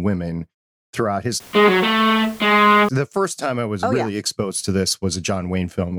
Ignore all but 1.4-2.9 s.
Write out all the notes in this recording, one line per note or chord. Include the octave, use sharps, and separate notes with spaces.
G#3
F#3
A3
G#3